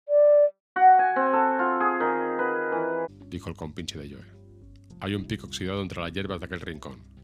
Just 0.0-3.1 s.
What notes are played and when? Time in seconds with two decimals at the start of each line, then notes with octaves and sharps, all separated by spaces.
0.09 D5
0.76 F#4
0.99 G#5
1.16 C4
1.33 A4
1.59 F4
1.80 G#4
2.00 D#3
2.39 B4
2.72 E3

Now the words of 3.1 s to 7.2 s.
dijo el compinche de Joe. Hay un pico oxidado entre las hierbas de aquel rincón,